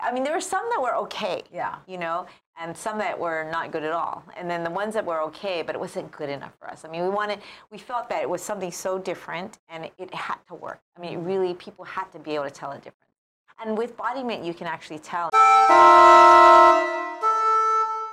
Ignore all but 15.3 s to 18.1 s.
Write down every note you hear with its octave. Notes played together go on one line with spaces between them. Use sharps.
A4 G5
D#4 F4 E5
A4